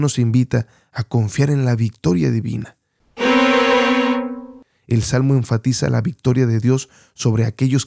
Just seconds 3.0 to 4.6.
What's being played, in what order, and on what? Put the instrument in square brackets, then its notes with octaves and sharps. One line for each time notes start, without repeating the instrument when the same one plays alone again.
[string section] B3 C4 A#4 B4 C#5